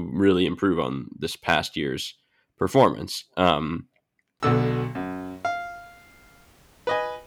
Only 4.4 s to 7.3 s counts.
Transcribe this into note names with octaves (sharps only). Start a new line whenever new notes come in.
B1 B2 D3 E6
F#2
F5
B4 D#5 G#5